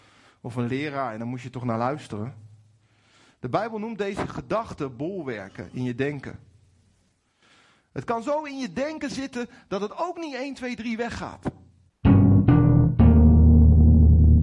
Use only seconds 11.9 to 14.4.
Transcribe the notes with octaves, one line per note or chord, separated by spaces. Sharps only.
G#1 G2 B2 C#4
E1 D#3 D4
D1 D#2 A3 A#3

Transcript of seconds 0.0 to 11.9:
Of een leraar en dan moest je toch naar luisteren. De Bijbel noemt deze gedachten bolwerken in je denken. Het kan zo in je denken zitten dat het ook niet 1, 2, 3 weggaat.